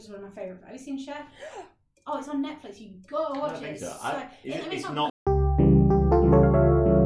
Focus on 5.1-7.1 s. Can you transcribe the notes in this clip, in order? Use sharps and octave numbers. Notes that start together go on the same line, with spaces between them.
C#2 G4
C#3 E3 G3
C#2 G4
F4 A4
C#3 E3 G3
A4 C#5
F5
C#2 C#5 E5
C#3 E3 G3